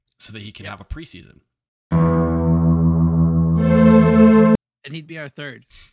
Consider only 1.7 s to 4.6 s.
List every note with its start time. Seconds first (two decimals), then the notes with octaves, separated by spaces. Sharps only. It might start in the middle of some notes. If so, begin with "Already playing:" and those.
1.92 E2
3.53 A3 A4 C5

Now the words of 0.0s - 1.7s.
So that he can Yep. have a preseason.